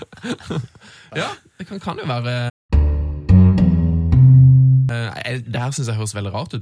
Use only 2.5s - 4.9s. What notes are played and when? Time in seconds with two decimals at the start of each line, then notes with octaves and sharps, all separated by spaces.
2.73 D2
3.29 F#2
3.58 E2
4.12 C3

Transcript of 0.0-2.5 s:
Ja, det kan, kan jo være